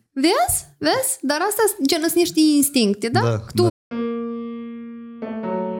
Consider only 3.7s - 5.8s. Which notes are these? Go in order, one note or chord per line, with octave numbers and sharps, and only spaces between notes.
A#3
A3
F#3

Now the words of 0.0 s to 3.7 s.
Vezi? Vezi? Dar asta gen sunt niște instincte, da? Da, Că tu da.